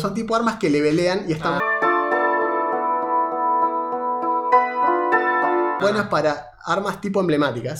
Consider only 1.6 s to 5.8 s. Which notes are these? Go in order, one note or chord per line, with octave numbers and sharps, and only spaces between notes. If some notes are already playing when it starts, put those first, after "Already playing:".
Already playing: A3 D5 C6 D6
D4 F4 A4 A5
B3 A4 A5
E4
B3
E4
B3
E4
B3
E4
B3 B4 B5
D4 F4
B3 A4 A5
D4 F4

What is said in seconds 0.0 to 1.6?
Son tipo armas que levelean y están Ah.